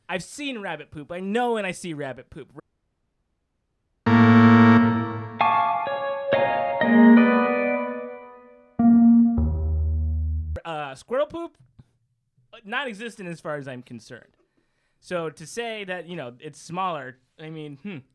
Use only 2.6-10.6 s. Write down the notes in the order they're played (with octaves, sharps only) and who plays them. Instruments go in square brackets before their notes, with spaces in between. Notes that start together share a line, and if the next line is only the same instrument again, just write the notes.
[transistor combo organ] A2 A#3
[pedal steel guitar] F5 G#5 A5 C#6 D6
C#5
C#5 D#5 F5 G#5 A#5
G#3 A#3 D#5
B3 B4 D5 D#5
[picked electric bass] A#3
D#2